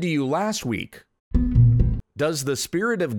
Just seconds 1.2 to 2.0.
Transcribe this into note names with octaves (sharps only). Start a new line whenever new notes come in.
B3
A#2
G3